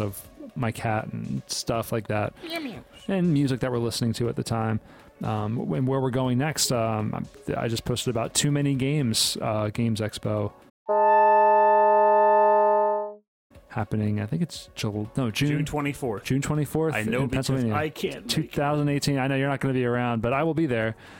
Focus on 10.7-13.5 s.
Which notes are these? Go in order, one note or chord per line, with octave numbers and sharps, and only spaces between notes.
G#3 A5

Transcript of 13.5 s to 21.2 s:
happening. I think it's Jul- no June June 24th. June twenty fourth I know in Pennsylvania. I can't. make it. 2018. I know you're not going to be around, but I will be there,